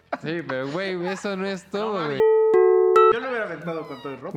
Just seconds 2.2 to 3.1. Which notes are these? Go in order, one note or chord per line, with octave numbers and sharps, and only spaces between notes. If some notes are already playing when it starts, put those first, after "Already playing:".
Already playing: A4
F#4
A4 E6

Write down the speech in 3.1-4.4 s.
yo lo hubiera aventado con todo el ropa.